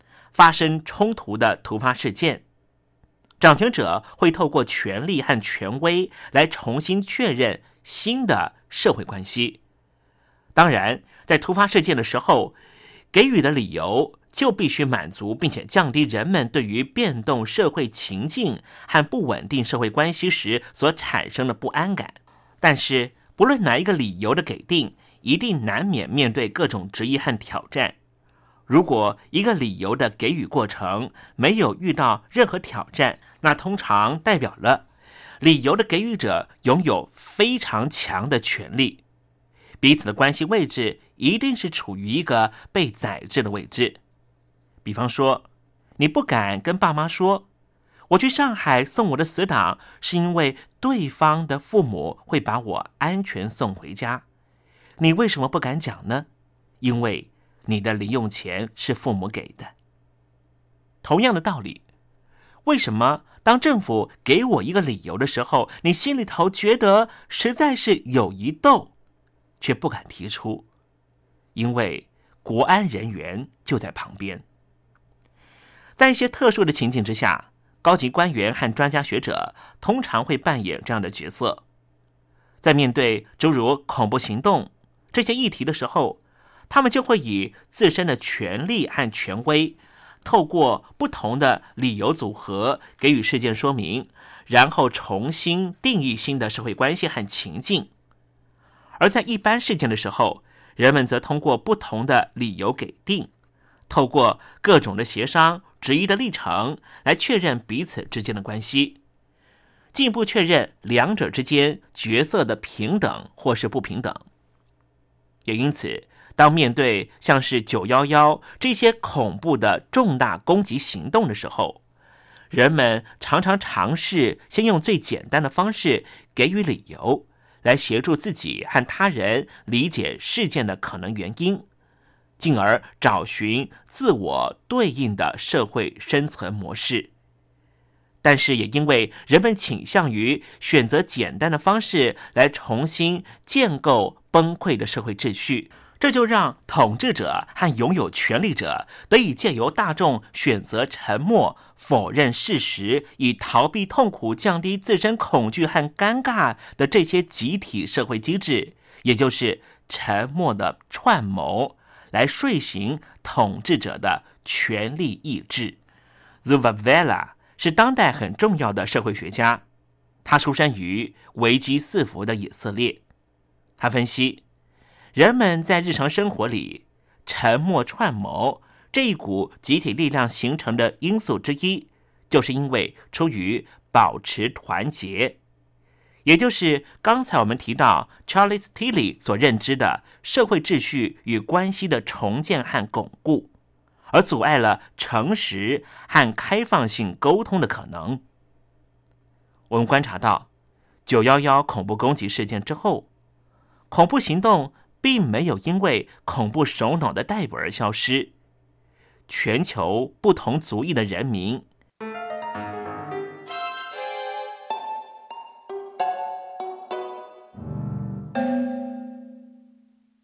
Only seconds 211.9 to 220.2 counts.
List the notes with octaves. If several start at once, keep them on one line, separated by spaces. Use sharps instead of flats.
A3
F5
D#5
A#5
G#2
G#4
G#1
D3
G4
F5 C6 E6 G6
G#4 C5 D5 G5
A5
A#5
G4
C#5 F#5 A5
F#4
F#4 B4 D#5
G#1 D#2 B2 D3 G3
A3 B3 C5 C#5 G5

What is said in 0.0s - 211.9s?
：“发生冲突的突发事件，掌权者会透过权力和权威来重新确认新的社会关系。当然，在突发事件的时候，给予的理由。”就必须满足，并且降低人们对于变动社会情境和不稳定社会关系时所产生的不安感。但是，不论哪一个理由的给定，一定难免面对各种质疑和挑战。如果一个理由的给予过程没有遇到任何挑战，那通常代表了理由的给予者拥有非常强的权利，彼此的关系位置一定是处于一个被宰制的位置。比方说，你不敢跟爸妈说，我去上海送我的死党，是因为对方的父母会把我安全送回家。你为什么不敢讲呢？因为你的零用钱是父母给的。同样的道理，为什么当政府给我一个理由的时候，你心里头觉得实在是有一逗，却不敢提出？因为国安人员就在旁边。在一些特殊的情景之下，高级官员和专家学者通常会扮演这样的角色。在面对诸如恐怖行动这些议题的时候，他们就会以自身的权力和权威，透过不同的理由组合给予事件说明，然后重新定义新的社会关系和情境。而在一般事件的时候，人们则通过不同的理由给定，透过各种的协商。质疑的历程，来确认彼此之间的关系，进一步确认两者之间角色的平等或是不平等。也因此，当面对像是九幺幺这些恐怖的重大攻击行动的时候，人们常常尝试先用最简单的方式给予理由，来协助自己和他人理解事件的可能原因。进而找寻自我对应的社会生存模式，但是也因为人们倾向于选择简单的方式来重新建构崩溃的社会秩序，这就让统治者和拥有权力者得以借由大众选择沉默、否认事实，以逃避痛苦、降低自身恐惧和尴尬的这些集体社会机制，也就是沉默的串谋。来睡醒统治者的权力意志。Zuvavela 是当代很重要的社会学家，他出生于危机四伏的以色列。他分析，人们在日常生活里沉默串谋这一股集体力量形成的因素之一，就是因为出于保持团结。也就是刚才我们提到 Charles Tilly 所认知的社会秩序与关系的重建和巩固，而阻碍了诚实和开放性沟通的可能。我们观察到，九幺幺恐怖攻击事件之后，恐怖行动并没有因为恐怖首脑的逮捕而消失，全球不同族裔的人民。